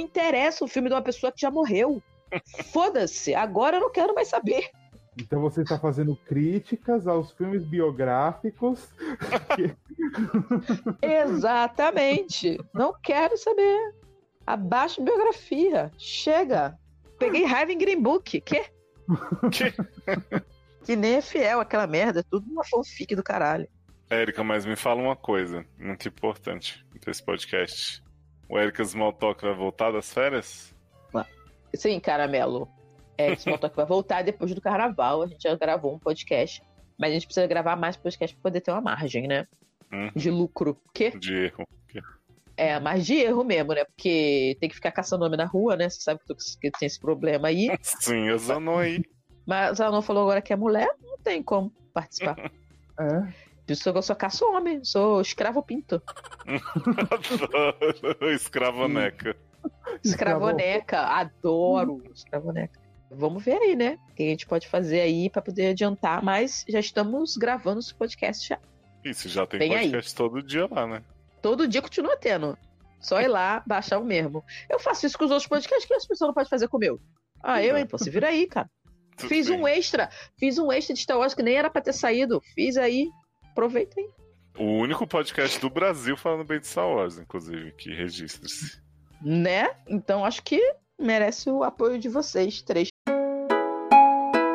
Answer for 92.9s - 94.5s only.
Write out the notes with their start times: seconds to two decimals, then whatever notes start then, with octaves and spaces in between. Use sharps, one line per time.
93.07 C#4 C#5
93.50 E4 G#4 B4
93.91 C#4 G#5
94.33 E4 B4